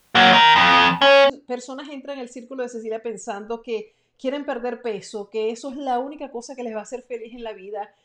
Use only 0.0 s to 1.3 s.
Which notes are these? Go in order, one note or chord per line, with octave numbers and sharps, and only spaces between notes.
F#3 A#3
D#4 A#4
F2
C#4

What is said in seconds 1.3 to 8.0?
personas entran en el círculo de Cecilia pensando que quieren perder peso, que eso es la única cosa que les va a hacer feliz en la vida.